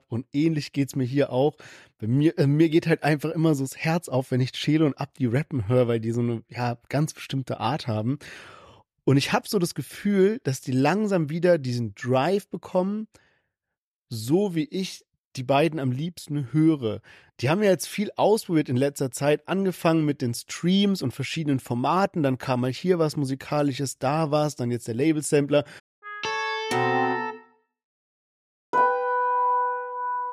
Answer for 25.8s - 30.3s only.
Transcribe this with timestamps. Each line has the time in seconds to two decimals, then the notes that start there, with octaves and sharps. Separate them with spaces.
26.04 G#4
26.25 A4 C#5
26.71 B2 C4 A#5
28.73 B4 G5